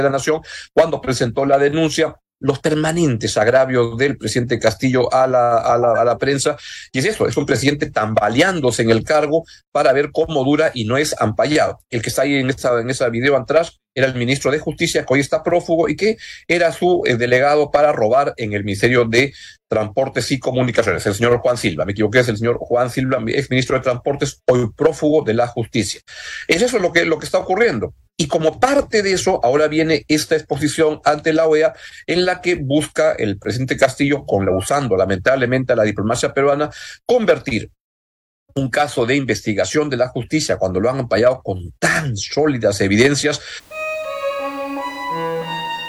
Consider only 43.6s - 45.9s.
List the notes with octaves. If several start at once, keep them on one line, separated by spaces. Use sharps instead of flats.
D#5
C#5
C#4
B5
E3
A#5